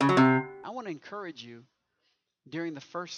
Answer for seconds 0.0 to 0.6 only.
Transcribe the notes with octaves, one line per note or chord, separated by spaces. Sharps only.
C#3
F#3
C3